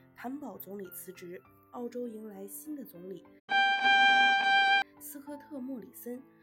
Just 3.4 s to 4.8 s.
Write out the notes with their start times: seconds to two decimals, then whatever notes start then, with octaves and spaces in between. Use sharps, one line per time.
3.50 G5
3.82 G5
4.43 G5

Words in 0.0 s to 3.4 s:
谭宝总理辞职，澳洲迎来新的总理